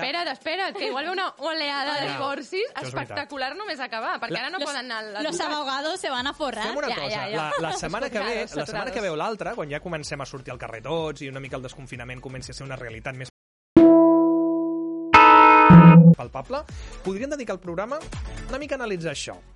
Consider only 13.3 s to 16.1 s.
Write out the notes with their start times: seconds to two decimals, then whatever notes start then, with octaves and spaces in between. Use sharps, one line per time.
13.77 E4
15.14 D#4 A4 B4
15.70 E3 F3